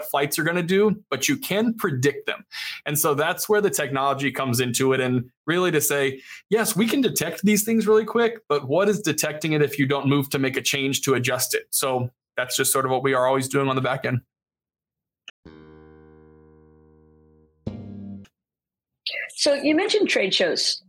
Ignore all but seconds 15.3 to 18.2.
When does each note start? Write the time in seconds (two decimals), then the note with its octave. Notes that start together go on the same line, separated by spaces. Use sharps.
15.45 D#2
17.66 G2 A#3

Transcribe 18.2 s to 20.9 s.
So you mentioned trade shows.